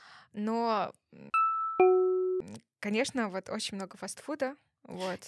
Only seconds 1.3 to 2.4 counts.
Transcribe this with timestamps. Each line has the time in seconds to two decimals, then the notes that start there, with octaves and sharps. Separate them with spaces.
1.34 E6
1.80 F#4